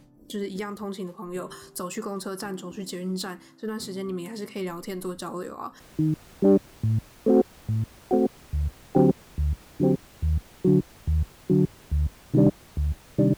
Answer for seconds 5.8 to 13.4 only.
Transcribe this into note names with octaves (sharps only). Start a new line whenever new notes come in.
D#3
G3 D4 G4
A2
A3 C4 F#4
A2
A3 C4 F#4
D2
D3 F#3 C4 G4
D2
D3 F#3 C4 G4
D#2
D3 F#3
D#2
D3 F#3
D2
C3 D#3 G3 D4
D2
C3 D#3 G3 D4